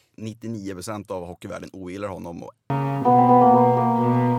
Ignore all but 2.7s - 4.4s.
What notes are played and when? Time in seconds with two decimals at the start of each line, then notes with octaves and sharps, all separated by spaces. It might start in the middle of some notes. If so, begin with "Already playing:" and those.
Already playing: C#3 A#3
3.05 B2 B3
3.18 C4
3.29 B3
3.41 A#3
3.53 B2 B3
3.77 A#3
4.01 B2